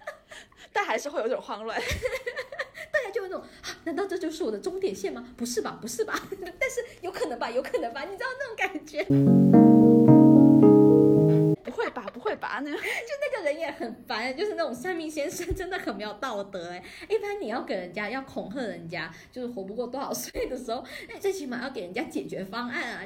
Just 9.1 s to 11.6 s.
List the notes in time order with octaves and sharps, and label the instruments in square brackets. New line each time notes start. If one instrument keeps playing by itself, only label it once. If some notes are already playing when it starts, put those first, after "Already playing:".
Already playing: [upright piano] C#3
[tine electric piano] F#3 A#3 [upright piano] C#4
[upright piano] G#3 [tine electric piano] A#3 D#4
[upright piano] A#4
[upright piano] C#3 [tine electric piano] A#3 D#4
[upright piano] C#4
[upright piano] G#3 [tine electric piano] D#4 G#4
[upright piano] A#4
D#3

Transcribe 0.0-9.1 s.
但还是会有点慌乱。大家就有那种啊，难道这就是我的终点线吗？不是吧，不是吧？但是有可能吧，有可能吧，你知道那种感觉？